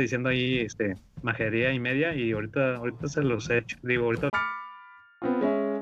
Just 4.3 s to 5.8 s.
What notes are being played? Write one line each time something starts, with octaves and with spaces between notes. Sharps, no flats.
B5 D6 F6 A6 C#7
B3 C4 F4
G#3 C#4 E5